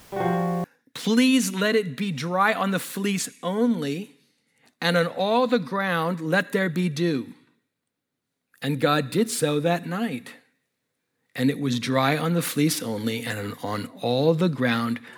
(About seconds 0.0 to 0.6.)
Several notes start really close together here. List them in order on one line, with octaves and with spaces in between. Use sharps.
G3 F#4 F3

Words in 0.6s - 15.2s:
Please let it be dry on the fleece only, and on all the ground let there be dew. And God did so that night. And it was dry on the fleece only, and on all the ground